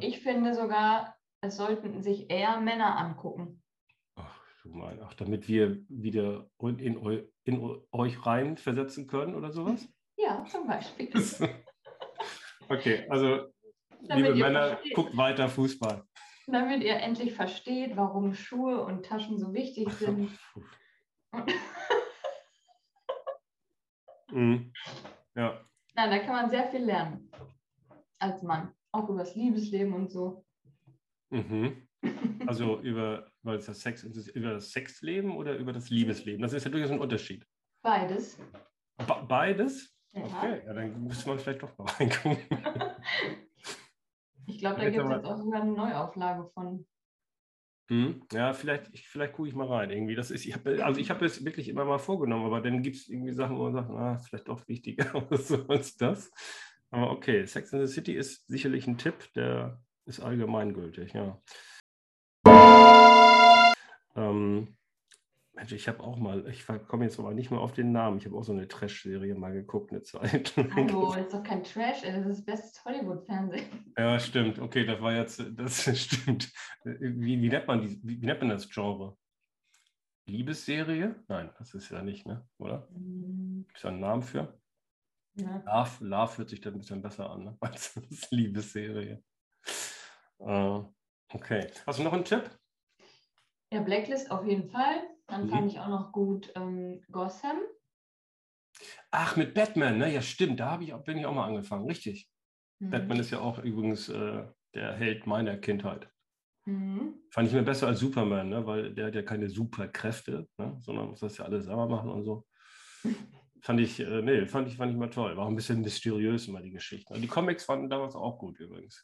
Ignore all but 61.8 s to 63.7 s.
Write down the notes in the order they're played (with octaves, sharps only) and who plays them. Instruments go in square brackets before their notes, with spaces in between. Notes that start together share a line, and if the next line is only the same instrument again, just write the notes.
[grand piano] A#3 C4 [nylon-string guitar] A4 [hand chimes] D#5 B5 [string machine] F5